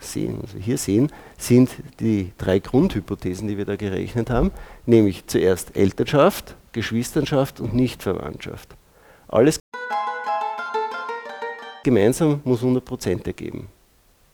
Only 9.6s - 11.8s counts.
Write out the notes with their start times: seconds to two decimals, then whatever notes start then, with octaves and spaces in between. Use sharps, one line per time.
9.74 B4
9.90 E5 G#5 C6
10.07 B4
10.24 E5 G#5 C6
10.41 A4
10.58 C5 F5
10.74 A4
10.91 C5 F5
11.09 A#4
11.25 D5 G5
11.42 A#4
11.59 D5 G5